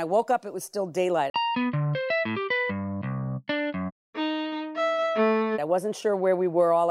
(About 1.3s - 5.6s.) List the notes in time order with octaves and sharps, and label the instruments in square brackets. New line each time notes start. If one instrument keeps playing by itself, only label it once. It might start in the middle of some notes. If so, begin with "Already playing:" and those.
[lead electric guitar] A#5
B3
D3
C5
E5
A2
G4
B4
G2
C2
D4
F#2
[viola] D#4
E5
A3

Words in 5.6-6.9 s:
I wasn't sure where we were. All